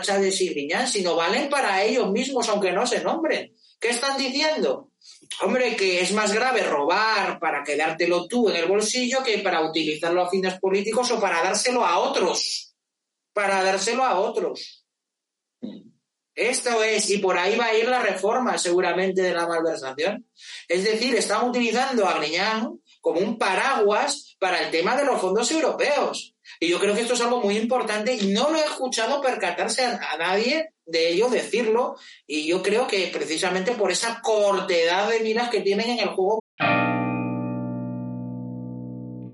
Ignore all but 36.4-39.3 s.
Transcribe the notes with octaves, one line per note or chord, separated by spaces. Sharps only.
B1 D4 D5 D#5 F5 G5